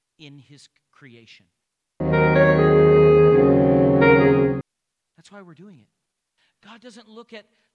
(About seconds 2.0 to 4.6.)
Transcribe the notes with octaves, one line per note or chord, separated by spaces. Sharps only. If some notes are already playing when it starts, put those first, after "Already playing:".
Already playing: D#2 D#3 F#3 C4
A#4
C#5
G#4
D#2 C#3 F#3 C4
A#4
G#4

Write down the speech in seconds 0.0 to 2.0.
in his creation.